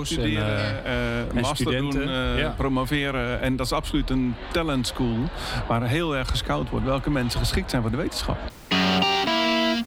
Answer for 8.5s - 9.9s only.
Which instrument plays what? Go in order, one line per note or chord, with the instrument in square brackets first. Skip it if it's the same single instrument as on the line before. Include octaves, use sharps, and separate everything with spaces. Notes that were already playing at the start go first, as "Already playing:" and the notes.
[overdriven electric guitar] F#2 [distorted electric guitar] G3 G#4
[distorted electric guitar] F#2 A#5 [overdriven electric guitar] G4
[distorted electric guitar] A#3 [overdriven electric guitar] E4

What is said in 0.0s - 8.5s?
En, Studeren, eh, eh, master studenten. doen, eh, Ja. promoveren. En dat is absoluut een talent school. Waar heel erg gescout wordt welke mensen geschikt zijn voor de wetenschap.